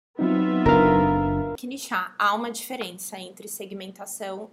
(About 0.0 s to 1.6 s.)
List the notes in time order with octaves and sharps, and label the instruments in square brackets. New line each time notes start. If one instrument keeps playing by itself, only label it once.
[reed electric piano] F#3 C4 D#4 [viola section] B3 F4 E5
[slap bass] F#1 D4 [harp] A#4 F5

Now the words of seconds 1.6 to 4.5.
que nichar. Há uma diferença entre segmentação